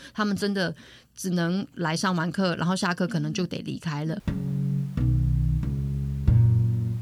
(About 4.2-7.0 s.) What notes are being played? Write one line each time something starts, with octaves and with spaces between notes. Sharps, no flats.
C#3 F#3
B1 D#3
C#2
F#2 A#2